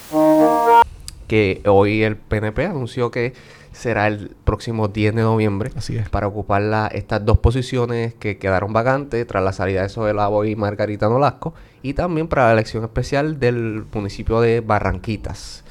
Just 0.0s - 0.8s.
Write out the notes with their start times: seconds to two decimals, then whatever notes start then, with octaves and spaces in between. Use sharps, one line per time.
0.12 D#3
0.40 A#3
0.67 A#4